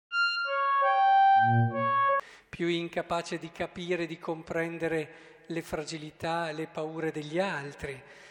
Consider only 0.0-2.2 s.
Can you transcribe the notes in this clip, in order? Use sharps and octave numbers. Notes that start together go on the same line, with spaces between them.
F6
C#5
G5
A#2
C#5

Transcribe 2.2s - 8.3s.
più incapace di capire, di comprendere le fragilità, le paure degli altri,